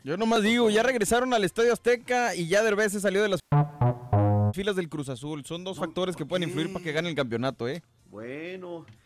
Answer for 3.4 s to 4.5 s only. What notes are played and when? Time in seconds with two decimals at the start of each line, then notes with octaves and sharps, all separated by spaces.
3.52 D3
3.81 B2
4.13 G#2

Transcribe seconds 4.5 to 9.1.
filas del Cruz Azul. Son dos factores que pueden influir para que gane el campeonato, ¿eh? Bueno,